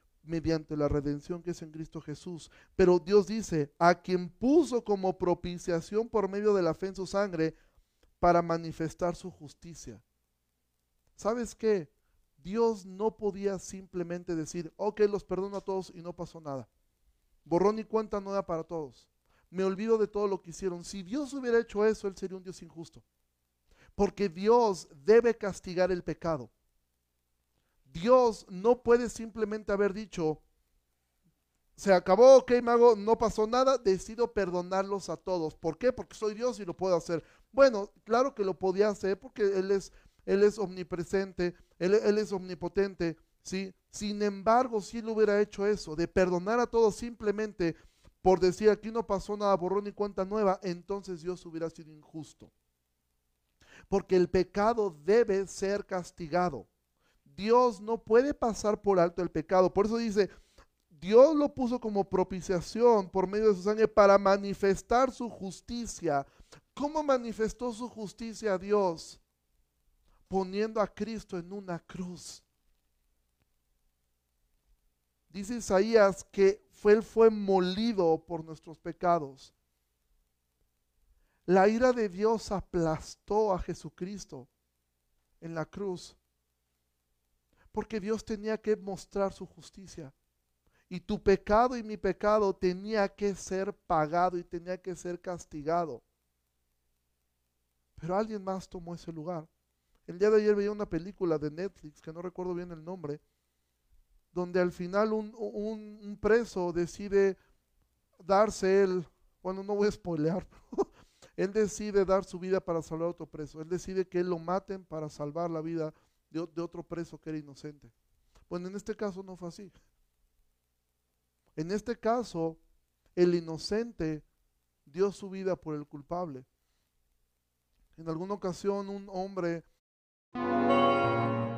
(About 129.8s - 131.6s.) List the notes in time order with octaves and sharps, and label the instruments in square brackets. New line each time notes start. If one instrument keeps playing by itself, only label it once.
[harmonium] G2 C#3 F4 [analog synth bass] B3
[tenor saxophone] C#4
[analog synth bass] A#2